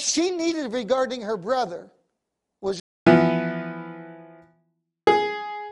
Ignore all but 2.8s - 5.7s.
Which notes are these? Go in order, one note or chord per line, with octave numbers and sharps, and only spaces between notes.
E3 F3 B3 E4
G#4